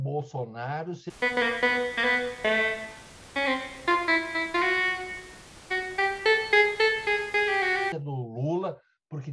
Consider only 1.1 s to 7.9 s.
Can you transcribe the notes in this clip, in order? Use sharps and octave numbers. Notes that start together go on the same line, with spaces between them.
B3
B3
A#3
B3
A#3
B3
A3
C#4
C4
F4
E4
E4
F4
F#4
F#4
G4
A4
G#4
A4
G#4
G#4
G4
F#4
G4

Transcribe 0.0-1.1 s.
Bolsonaro, se